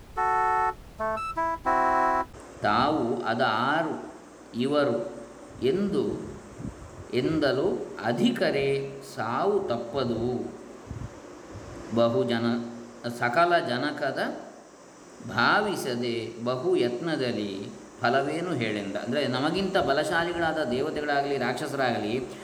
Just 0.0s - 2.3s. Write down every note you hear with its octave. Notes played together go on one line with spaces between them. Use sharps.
F#4 A4
A3
E6
E4
C4 E4 F#4